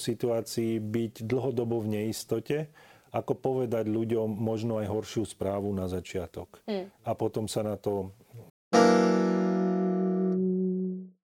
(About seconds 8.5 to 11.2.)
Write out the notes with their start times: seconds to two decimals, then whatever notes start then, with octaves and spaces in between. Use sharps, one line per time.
8.73 E3 F#3 A#3 D4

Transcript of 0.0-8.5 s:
situácii byť dlhodobo v neistote, ako povedať ľuďom možno aj horšiu správu na začiatok. Mm. A potom sa na to